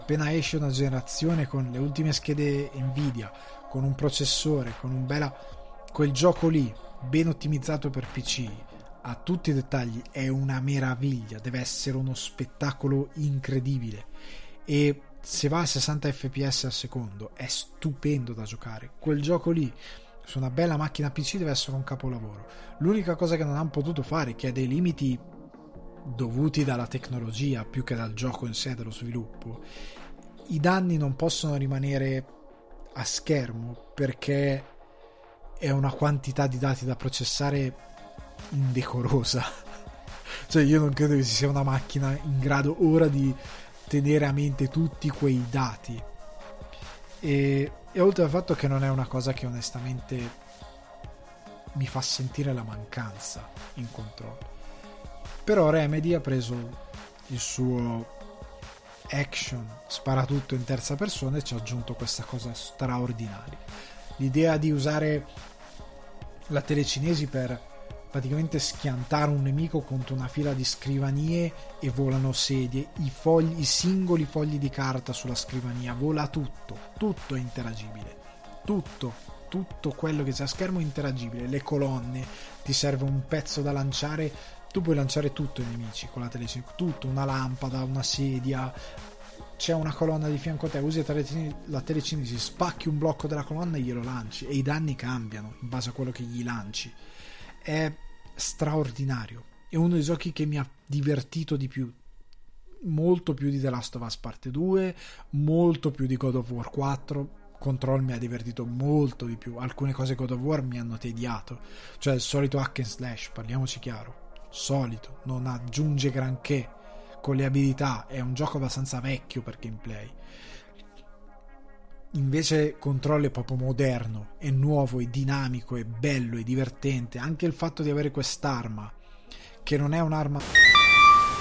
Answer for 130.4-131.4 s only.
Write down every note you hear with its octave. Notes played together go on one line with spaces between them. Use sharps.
A#6
B6
D6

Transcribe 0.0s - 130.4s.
appena esce una generazione con le ultime schede Nvidia, con un processore, con un bella quel gioco lì ben ottimizzato per PC a tutti i dettagli, è una meraviglia, deve essere uno spettacolo incredibile e se va a 60 fps al secondo è stupendo da giocare. Quel gioco lì su una bella macchina PC deve essere un capolavoro. L'unica cosa che non hanno potuto fare, che ha dei limiti dovuti dalla tecnologia più che dal gioco in sé, dello sviluppo, i danni non possono rimanere a schermo perché è una quantità di dati da processare indecorosa. cioè io non credo che ci sia una macchina in grado ora di tenere a mente tutti quei dati. E, e oltre al fatto che non è una cosa che onestamente mi fa sentire la mancanza in controllo. Però Remedy ha preso il suo action sparatutto in terza persona e ci ha aggiunto questa cosa straordinaria. L'idea di usare la telecinesi per praticamente schiantare un nemico contro una fila di scrivanie e volano sedie, i, fogli, i singoli fogli di carta sulla scrivania, vola tutto, tutto è interagibile, tutto. tutto quello che c'è a schermo interagibile, le colonne, ti serve un pezzo da lanciare, tu puoi lanciare tutto ai nemici con la telecine, tutto, una lampada, una sedia, c'è una colonna di fianco a te, usi la telecinesi, spacchi un blocco della colonna e glielo lanci. E i danni cambiano in base a quello che gli lanci. È straordinario. È uno dei giochi che mi ha divertito di più. Molto più di The Last of Us Parte 2, molto più di God of War 4. Control mi ha divertito molto di più. Alcune cose God of War mi hanno tediato. Cioè il solito hack and slash, parliamoci chiaro. Solito, non aggiunge granché con le abilità, è un gioco abbastanza vecchio per gameplay. Invece Control è proprio moderno, è nuovo, è dinamico, è bello, è divertente. Anche il fatto di avere quest'arma, che non è un'arma